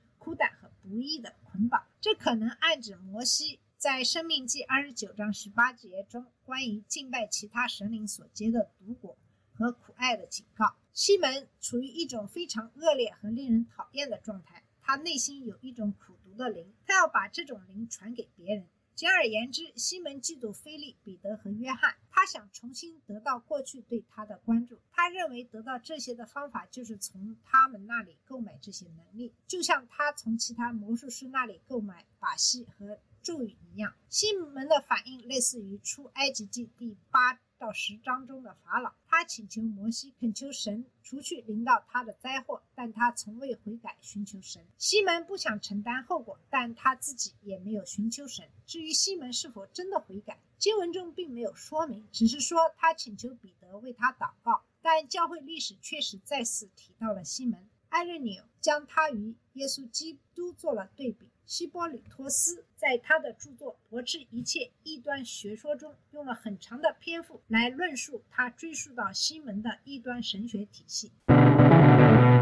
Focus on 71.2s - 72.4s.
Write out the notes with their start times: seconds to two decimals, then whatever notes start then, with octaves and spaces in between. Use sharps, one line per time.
71.29 B2 D3
71.59 B2 D3
71.70 C#3 E3
71.81 B2 D3
71.98 B2 D3
72.08 A2
72.17 B2